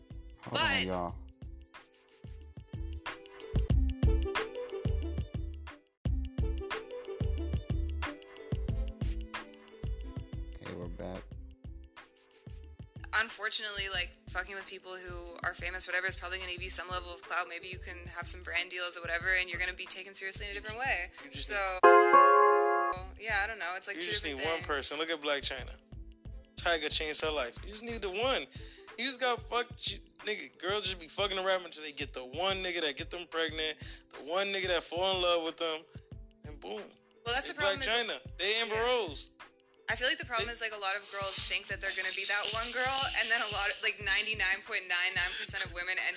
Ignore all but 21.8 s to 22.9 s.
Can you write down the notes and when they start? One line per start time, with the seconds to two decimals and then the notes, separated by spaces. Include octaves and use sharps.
21.83 F4 G#4 C5
22.13 C#5